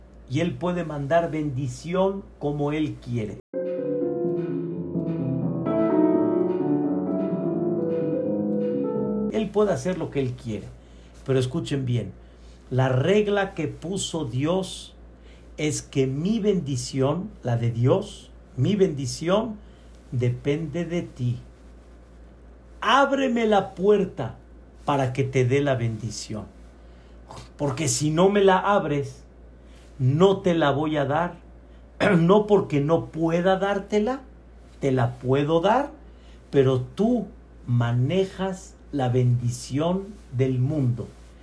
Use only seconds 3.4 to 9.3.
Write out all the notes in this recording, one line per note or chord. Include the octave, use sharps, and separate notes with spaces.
F#3 C5
D3 B4
D2 F4
E3
C#3
F2
E3
C3
E2
A3 E4
F#3 D#4
A#2
F#3
D3
F#2
G3 E4
E3
F4
A2
G3 B4
D#3
C5
G#2
F3 B4
C#3
A4
C#2